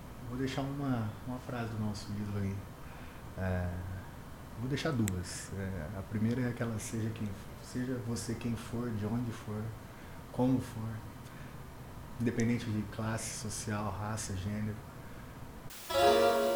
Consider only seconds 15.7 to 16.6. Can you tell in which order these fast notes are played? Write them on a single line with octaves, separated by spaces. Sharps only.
E4 C#4 F4 C#3 A#3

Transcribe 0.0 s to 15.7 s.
vou deixar uma, uma frase do nosso livro aí. É, vou deixar duas. É, a primeira é aquela seja quem seja você quem for, de onde for, como for, independente de classe social, raça, gênero.